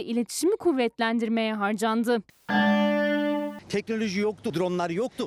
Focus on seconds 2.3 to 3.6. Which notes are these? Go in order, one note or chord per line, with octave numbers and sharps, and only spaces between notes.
G#3 D4